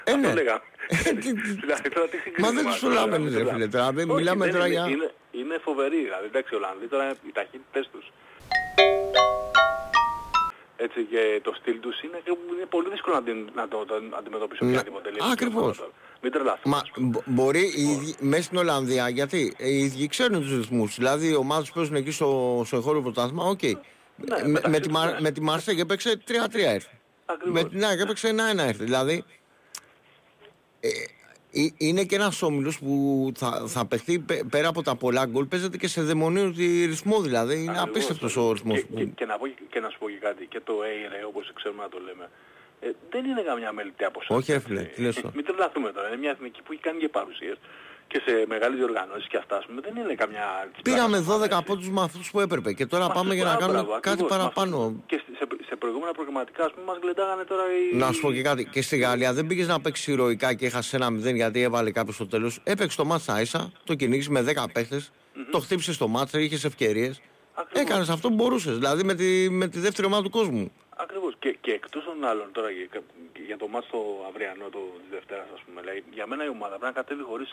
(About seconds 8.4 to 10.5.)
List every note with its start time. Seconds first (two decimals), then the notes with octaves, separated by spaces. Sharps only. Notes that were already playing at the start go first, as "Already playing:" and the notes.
8.51 F#5 A#6
8.78 G4 D5 E5 F#5 C#7 G7
9.14 C5 D#5 F#5 C#6
9.55 E5 G5 C#6 F6
9.94 A#5 D6 A#6
10.34 B5 E6